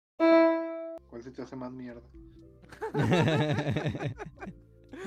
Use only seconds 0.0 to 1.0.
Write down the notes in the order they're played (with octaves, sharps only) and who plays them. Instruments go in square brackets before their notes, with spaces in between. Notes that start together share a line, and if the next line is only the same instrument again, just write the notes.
[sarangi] E4